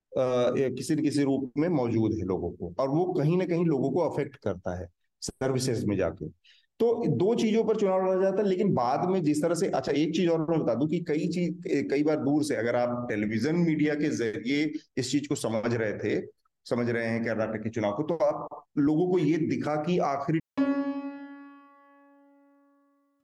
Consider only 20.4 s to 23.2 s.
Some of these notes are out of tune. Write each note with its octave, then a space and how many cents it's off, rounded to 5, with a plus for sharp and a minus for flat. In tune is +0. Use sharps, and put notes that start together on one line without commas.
C#4 +25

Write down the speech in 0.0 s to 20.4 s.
किसी न किसी रूप में मौजूद है लोगों को और वो कहीं ना कहीं लोगों को अफेक्ट करता है सर्विसेज़ में जाके तो दो चीज़ों पर चुनाव लड़ा जाता है लेकिन बाद में जिस तरह से अच्छा एक चीज़ और मैं बता दूँ कि कई चीज़ कई बार दूर से अगर आप टेलीविज़न मीडिया के ज़रिए इस चीज़ को समझ रहे थे समझ रहे हैं कर्नाटक के चुनाव को तो आप लोगों को ये दिखा कि आखिरी